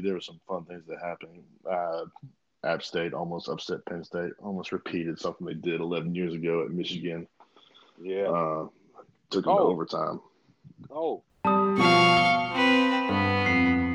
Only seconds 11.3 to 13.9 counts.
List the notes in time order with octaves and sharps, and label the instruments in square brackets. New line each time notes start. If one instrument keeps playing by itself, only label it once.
[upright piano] G3 [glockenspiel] A5 D#6
[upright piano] B2 F3 [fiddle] F5 C#6
[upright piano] C#7 [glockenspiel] G7
[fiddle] C4 B4
[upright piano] G2 [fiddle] B3
[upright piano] F2 [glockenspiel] C7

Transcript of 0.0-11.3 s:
there were some fun things that happened. Uh, App State almost upset Penn State, almost repeated something they did 11 years ago at Michigan. yeah. Uh, took them to Oh. overtime. Oh,